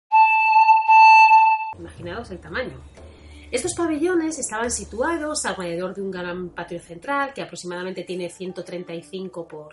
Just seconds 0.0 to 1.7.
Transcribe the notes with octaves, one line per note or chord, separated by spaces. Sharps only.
A5
A5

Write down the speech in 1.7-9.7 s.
imaginaos el tamaño. Estos pabellones estaban situados alrededor de un gran patio central que aproximadamente tiene 135 por